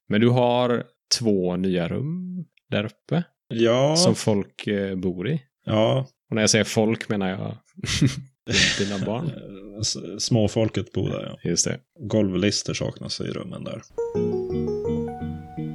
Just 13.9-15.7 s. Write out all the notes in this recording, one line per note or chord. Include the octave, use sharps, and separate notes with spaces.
A#4
G#2 F3 A#3 G#4
F#4
F2 D#3 A#3 F#4
G#4
F2 D#3 A#3 A#4
A#4
F#5
F2 D#3 A#3
D#3 A#3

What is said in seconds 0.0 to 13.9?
Men du har två nya rum där uppe Ja, som folk eh, bor i. ja. Och när jag säger folk menar jag dina barn. eh, Småfolket bor där, ja. Just det. Golvlister saknas i rummen där.